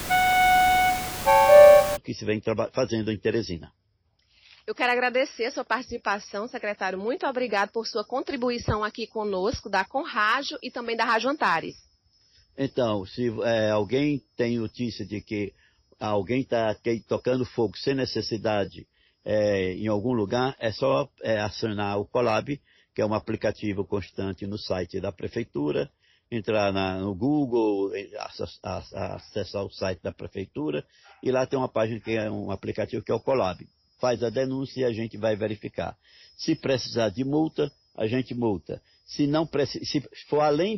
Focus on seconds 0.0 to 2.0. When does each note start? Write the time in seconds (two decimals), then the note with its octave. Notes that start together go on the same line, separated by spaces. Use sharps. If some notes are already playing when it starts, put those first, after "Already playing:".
0.10 F#5
1.26 C#5 G5 A5
1.47 D5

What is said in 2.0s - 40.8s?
que se vem fazendo em Teresina. Eu quero agradecer a sua participação, secretário. Muito obrigado por sua contribuição aqui conosco, da Conrádio e também da Rádio Antares. Então, se é, alguém tem notícia de que alguém está tocando fogo sem necessidade é, em algum lugar, é só é, acionar o Colab, que é um aplicativo constante no site da Prefeitura, entrar na, no Google, acessar o site da prefeitura e lá tem uma página que é um aplicativo que é o Colab. Faz a denúncia e a gente vai verificar. Se precisar de multa, a gente multa. Se não se for além